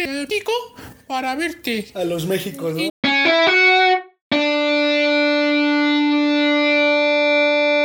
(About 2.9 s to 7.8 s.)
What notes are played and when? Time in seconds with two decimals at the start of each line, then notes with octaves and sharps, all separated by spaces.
3.04 C#4
3.25 E4
3.47 F#4
4.32 D4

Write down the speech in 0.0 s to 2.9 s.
al pico para verte. A los Méxicos, Y